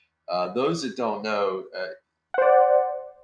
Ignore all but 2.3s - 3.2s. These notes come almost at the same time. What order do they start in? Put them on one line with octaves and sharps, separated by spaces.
F#5 C5 D5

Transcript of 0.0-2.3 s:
uh, those that don't know, uh,